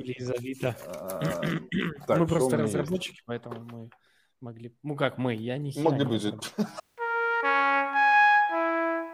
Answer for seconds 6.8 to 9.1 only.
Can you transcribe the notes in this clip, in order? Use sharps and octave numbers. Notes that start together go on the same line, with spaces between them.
A#4
C#4
G#5
E4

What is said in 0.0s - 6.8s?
Или из Авито. А, мы просто разработчики, поэтому мы могли... Ну как мы, я не Могли бы